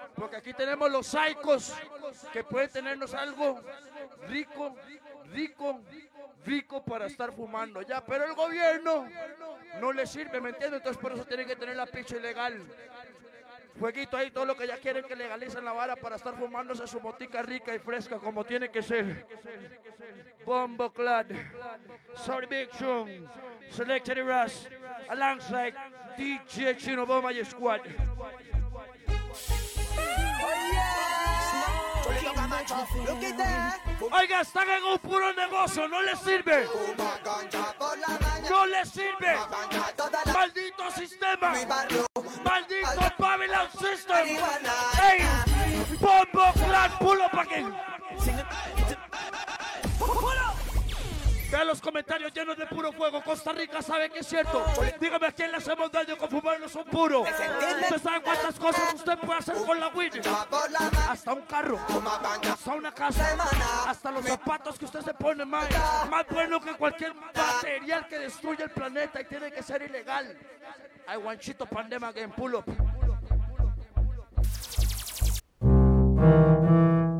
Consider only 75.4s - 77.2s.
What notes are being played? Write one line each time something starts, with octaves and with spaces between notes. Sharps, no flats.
C2
D#3 E3
E3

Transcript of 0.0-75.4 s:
Porque aquí tenemos los saicos que pueden tenernos algo rico, rico, rico para estar fumando ya. Pero el gobierno no le sirve, ¿me entiendes? Entonces por eso tienen que tener la picha ilegal. Fueguito ahí, todo lo que ya quieren que legalicen la vara para estar fumándose su motica rica y fresca como tiene que ser. Bombo Clad, Sorry Big Chum, Selected Ras, alongside DJ Chino Bomba y Squad. Oiga, están en un puro negocio, no les sirve. No les sirve. Maldito sistema. Maldito Babylon System. Hey, Bombo Clan, pull up again. Vean los comentarios llenos de puro fuego. Costa Rica sabe que es cierto. Dígame a quién le hacemos daño con fumarnos un puro. ¿Usted sabe cuántas cosas usted puede hacer con la weed? Hasta un carro, hasta una casa, hasta los zapatos que usted se pone más, más bueno que cualquier material que destruye el planeta y tiene que ser ilegal. I want Chito Pandema again, pull.